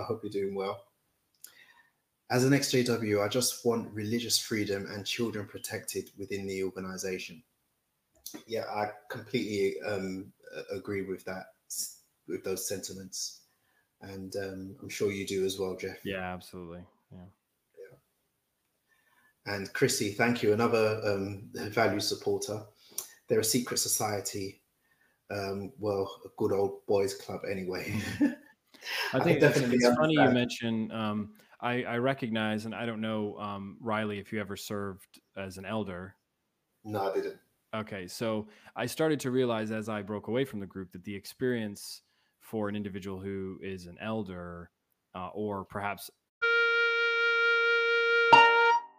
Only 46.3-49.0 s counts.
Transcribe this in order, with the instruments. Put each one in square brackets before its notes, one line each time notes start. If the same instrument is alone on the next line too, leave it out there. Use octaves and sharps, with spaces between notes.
[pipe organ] A#4
[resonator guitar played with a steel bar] A#5